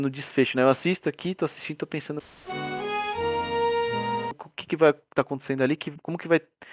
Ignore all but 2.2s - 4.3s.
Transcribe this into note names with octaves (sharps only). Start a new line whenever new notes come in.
D3 G#3 B3 F#4 F#5
G#4 G#5
F2 D#3 A#3 A#4 A#5
A#2 G#3 B3